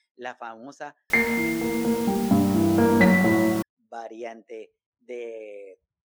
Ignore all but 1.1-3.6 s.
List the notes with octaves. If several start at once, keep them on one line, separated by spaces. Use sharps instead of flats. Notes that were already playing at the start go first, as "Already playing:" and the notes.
A#3 C7
E3
A#3
A#3
G3
G2
E3
A#3
F#3 B6
A2